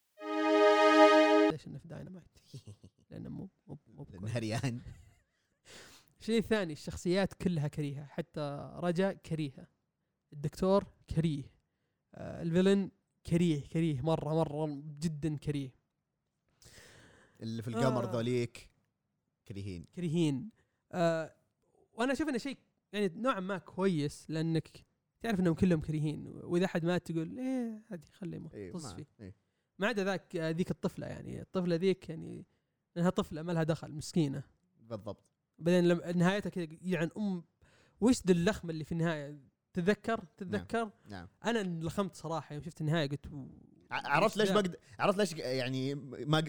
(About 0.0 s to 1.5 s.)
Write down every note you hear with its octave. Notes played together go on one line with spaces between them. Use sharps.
D#4 G#4 D#5